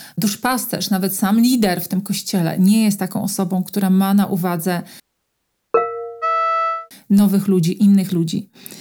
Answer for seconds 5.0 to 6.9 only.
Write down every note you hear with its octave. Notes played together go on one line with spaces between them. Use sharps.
A#4 F5
E5